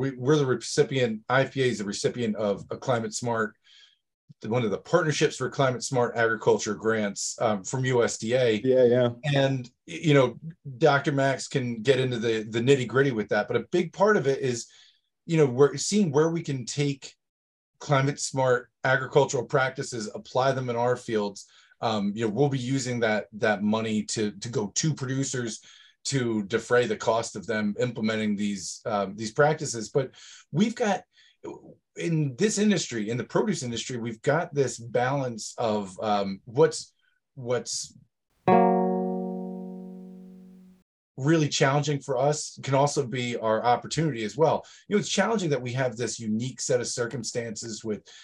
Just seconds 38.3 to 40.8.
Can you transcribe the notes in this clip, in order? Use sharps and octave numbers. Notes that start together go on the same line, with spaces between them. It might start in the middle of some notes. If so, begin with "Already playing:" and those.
F#3 A#3